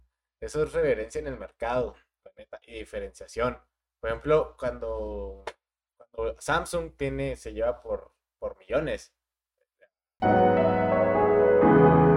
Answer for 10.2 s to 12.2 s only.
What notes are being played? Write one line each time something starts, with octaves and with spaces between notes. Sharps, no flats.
G#2 F#3 B3 F#5
E5
C#5
G#4
B4
E2 C#3 E3 G#3 B3 G#4
G#4